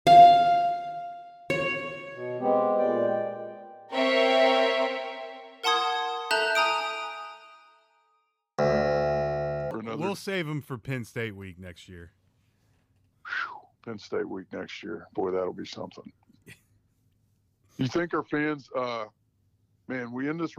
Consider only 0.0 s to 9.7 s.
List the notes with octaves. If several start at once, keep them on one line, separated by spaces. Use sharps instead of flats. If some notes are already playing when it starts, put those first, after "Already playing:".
F5
C#5
B2
G#3 B3 C4 G4
A#2 G#3 D5 G5
C4 A#4 C#5 E5 G5
A#4 F#5 A5 C6 D#6 G#6
A4 E5 A5 A#5 F#6 G6
G#5 A#5 D#6 D7
D2